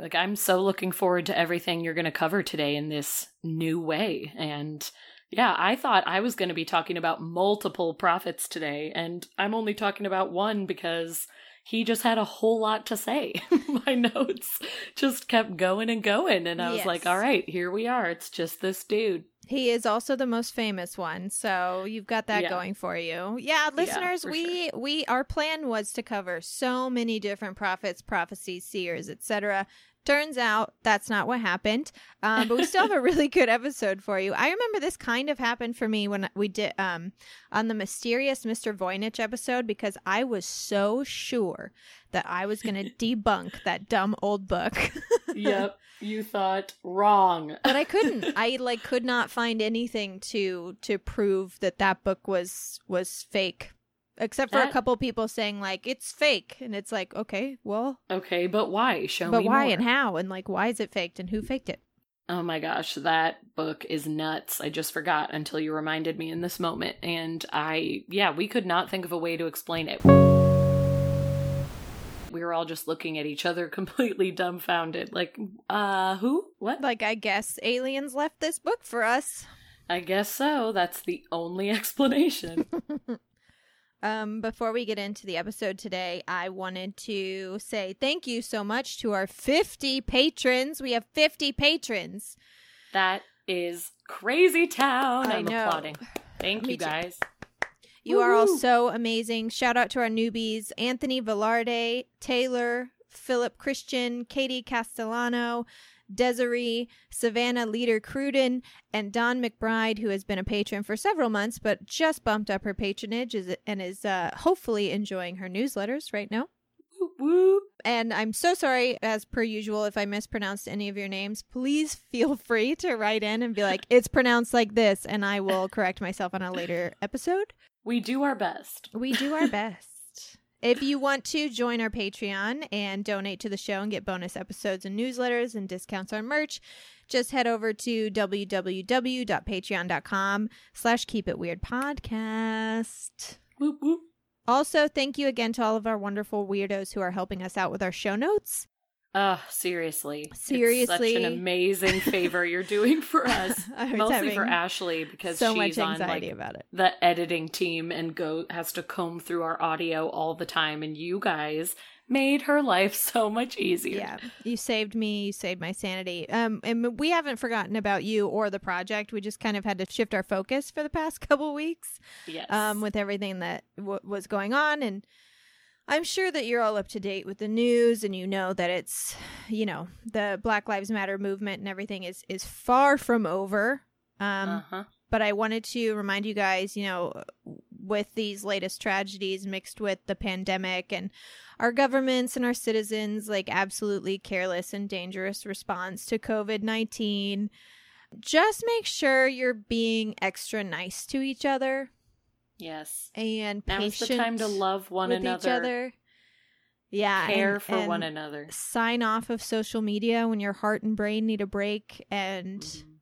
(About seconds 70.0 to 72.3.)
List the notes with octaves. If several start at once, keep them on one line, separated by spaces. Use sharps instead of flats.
F#2 C#3 C#5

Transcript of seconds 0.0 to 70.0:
Like, I'm so looking forward to everything you're going to cover today in this new way. And yeah, I thought I was going to be talking about multiple prophets today, and I'm only talking about one because he just had a whole lot to say. My notes just kept going and going. And I was like, all right, here we are. It's just this dude. He is also the most famous one, so you've got that Yeah. going for you. Yeah, listeners, for we we our plan was to cover so many different prophets, prophecies, seers, etc. Turns out that's not what happened, um, but we still have a really good episode for you. I remember this kind of happened for me when we did um, on the mysterious Mr. Voynich episode because I was so sure that I was going to debunk that dumb old book. yep. You thought wrong. but I couldn't. I like could not find anything to to prove that that book was was fake, except for a couple people saying like it's fake, and it's like okay, well, Okay, but why? Show me. but me why more. and how, and like why is it faked, and who faked it? Oh my gosh, that book is nuts. I just forgot until you reminded me in this moment. And I, yeah, we could not think of a way to explain it.